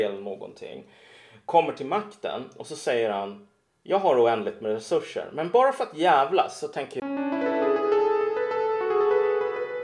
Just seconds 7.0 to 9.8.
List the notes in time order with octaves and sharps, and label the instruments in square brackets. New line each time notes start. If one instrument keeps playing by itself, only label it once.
[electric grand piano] C#4
D4
E4
B4
A4
G#4
G#4
A4
A4
B4
A4
F#4
G#4
A4
B4
B4
B4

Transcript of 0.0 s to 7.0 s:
eller någonting kommer till makten och så säger han jag har oändligt med resurser men bara för att jävlas så tänker